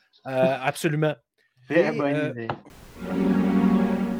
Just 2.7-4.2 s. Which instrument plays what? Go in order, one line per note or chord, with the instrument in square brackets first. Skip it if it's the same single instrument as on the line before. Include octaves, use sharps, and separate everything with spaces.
[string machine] F2 F#3 G3 A#3 C#4